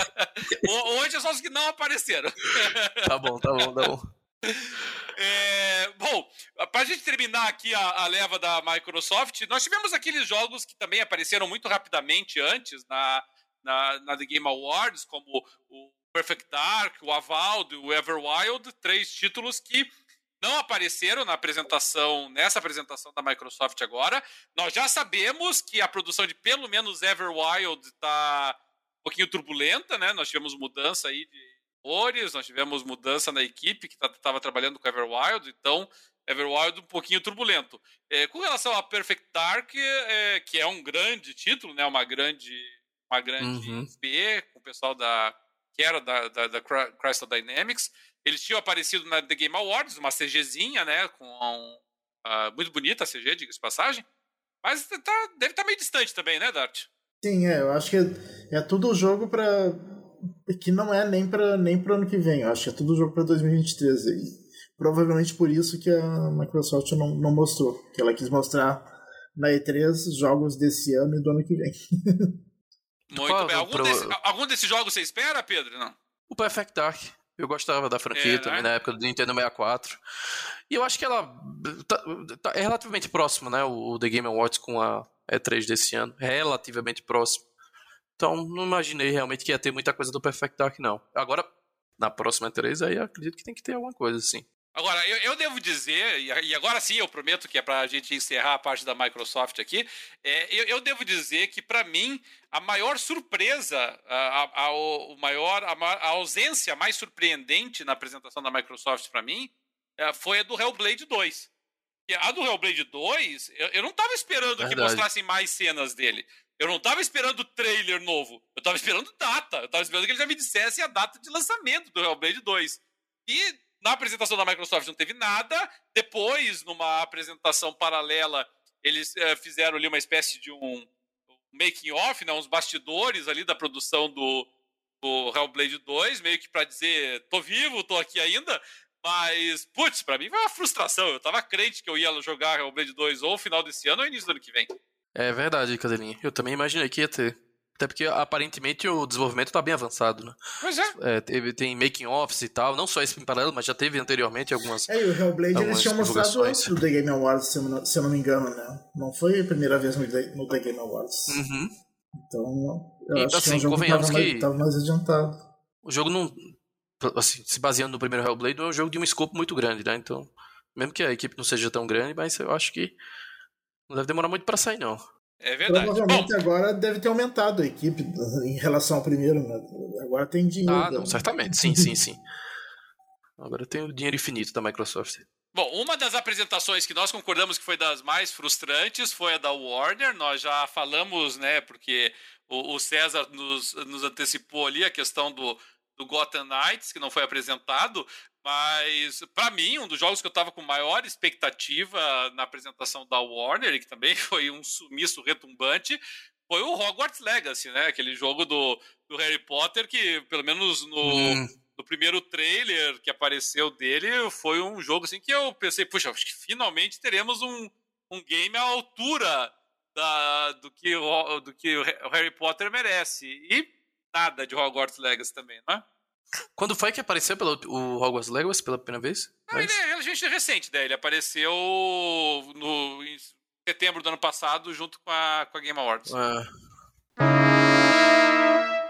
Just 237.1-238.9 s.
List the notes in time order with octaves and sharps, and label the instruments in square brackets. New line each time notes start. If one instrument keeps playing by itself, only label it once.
[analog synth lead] C#3 [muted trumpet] A#3 [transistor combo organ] D#4 [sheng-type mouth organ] E4
[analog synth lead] E5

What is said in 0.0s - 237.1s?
Hoje é só os que não apareceram. Tá bom, tá bom, tá bom. É, bom, para a gente terminar aqui a, a, leva da Microsoft, nós tivemos aqueles jogos que também apareceram muito rapidamente antes na, na, na The Game Awards, como o Perfect Dark, o Avaldo, o Everwild, três títulos que não apareceram na apresentação, nessa apresentação da Microsoft agora. Nós já sabemos que a produção de pelo menos Everwild está um pouquinho turbulenta, né? Nós tivemos mudança aí de jogadores, nós tivemos mudança na equipe que estava tá, trabalhando com Everwild, então Everwild um pouquinho turbulento. É, com relação a Perfect Dark, é, que é um grande título, né, uma grande, uma grande uhum. Com o pessoal da que era da, da, da Crystal Dynamics, eles tinham aparecido na The Game Awards, uma CGzinha, né, com um, uh, muito bonita a CG, diga-se passagem, mas tá, deve estar tá meio distante também, né, Dart? Sim, é, eu acho que é, é tudo jogo para que não é nem para nem pro ano que vem. Eu acho que é tudo jogo para 2023. E provavelmente por isso que a Microsoft não, não mostrou. Que ela quis mostrar na E3 jogos desse ano e do ano que vem. Muito Qual, bem. Algum, pro... desse, algum desses jogos você espera, Pedro? Não? O Perfect Dark. Eu gostava da franquia é, também né? na época do Nintendo 64. E eu acho que ela tá, tá, é relativamente próxima, né? O, o The Game Awards com a E3 desse ano. Relativamente próximo. Então, não imaginei realmente que ia ter muita coisa do Perfect Dark, não. Agora, na próxima 3, aí acredito que tem que ter alguma coisa, assim. Agora, eu, eu, devo dizer, e agora sim eu prometo que é para a gente encerrar a parte da Microsoft aqui, é, eu, eu, devo dizer que, para mim, a maior surpresa, a, a, a, maior, a, ausência mais surpreendente na apresentação da Microsoft, para mim, é, foi a do Hellblade 2. A do Hellblade 2, eu, eu não estava esperando Verdade. que mostrassem mais cenas dele. Eu não tava esperando trailer novo. Eu tava esperando data. Eu tava esperando que ele já me dissesse a data de lançamento do Hellblade 2. E na apresentação da Microsoft não teve nada. Depois, numa apresentação paralela, eles é, fizeram ali uma espécie de um making off, né, uns bastidores ali da produção do, do Hellblade 2, meio que para dizer, tô vivo, tô aqui ainda. Mas, putz, pra mim foi uma frustração. Eu tava crente que eu ia jogar Hellblade 2 ou final desse ano ou início do ano que vem. É verdade, Cadelinha. Eu também imaginei que ia ter. Até porque aparentemente o desenvolvimento tá bem avançado, né? Pois é. é teve, tem making offs e tal, não só esse em paralelo, mas já teve anteriormente algumas. É, e o Hellblade eles tinham mostrado antes do The Game Awards, se eu, não, se eu não me engano, né? Não foi a primeira vez no The, no The Game Awards. Uhum. Então, eu E, acho assim, que é um jogo que convenhamos mais, que- tava mais adiantado. O jogo não. Assim, se baseando no primeiro Hellblade, é um jogo de um escopo muito grande, né? Então, mesmo que a equipe não seja tão grande, mas eu acho que não deve demorar muito pra sair, não. É verdade. Bom, Provavelmente agora deve ter aumentado a equipe em relação ao primeiro, né? Agora tem dinheiro. Ah, não, né? certamente. Sim, sim, sim. Agora tem o dinheiro infinito da Microsoft. Bom, uma das apresentações que nós concordamos que foi das mais frustrantes foi a da Warner. Nós já falamos, né, porque o, o César nos, nos antecipou ali a questão do, do Gotham Knights, que não foi apresentado. Mas, para mim, um dos jogos que eu estava com maior expectativa na apresentação da Warner, e que também foi um sumiço retumbante, foi o Hogwarts Legacy, né? Aquele jogo do, do Harry Potter que, pelo menos no, Hum, no primeiro trailer que apareceu dele, foi um jogo assim que eu pensei, puxa, acho que finalmente teremos um, um game à altura da, do, que do que o Harry Potter merece. E nada de Hogwarts Legacy também, não é? Quando foi que apareceu pelo, o Hogwarts Legacy pela primeira vez? Não, ele é relativamente recente, né? Ele apareceu no, em setembro do ano passado, junto com a, com a Game Awards. Ah,